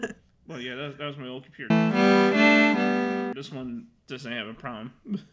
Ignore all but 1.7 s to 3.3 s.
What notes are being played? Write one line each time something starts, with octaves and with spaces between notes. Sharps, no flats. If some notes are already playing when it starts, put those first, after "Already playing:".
Already playing: E3 A3
G3 B3
A3 D4
G3 B3